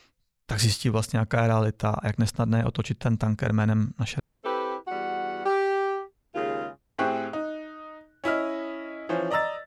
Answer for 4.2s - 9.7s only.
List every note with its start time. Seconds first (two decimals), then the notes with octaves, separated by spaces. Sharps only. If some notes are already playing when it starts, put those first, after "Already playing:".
4.45 C4 E4 G4 A4 B4
4.87 E2 G3 F#4 F#5
5.46 G4
6.35 D#2 C#3 G#3 F4
6.98 A2 C4 G4 G#4 C#6 F#6
7.33 D#4
8.24 C#4 E4 D#5 F6
9.09 E3 F3 C#4 C5
9.30 D5 D#5 A#5 E6 A6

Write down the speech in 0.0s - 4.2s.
tak zjistí vlastně, jaká je realita a jak nesnadné je otočit ten tanker jménem naše